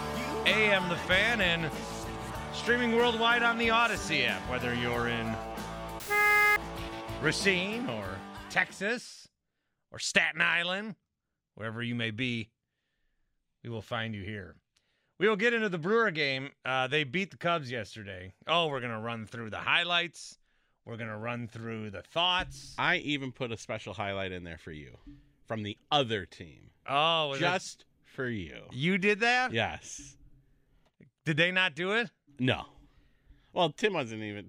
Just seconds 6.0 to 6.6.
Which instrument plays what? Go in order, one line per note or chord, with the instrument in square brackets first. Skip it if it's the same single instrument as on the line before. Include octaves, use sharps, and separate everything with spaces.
[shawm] G#4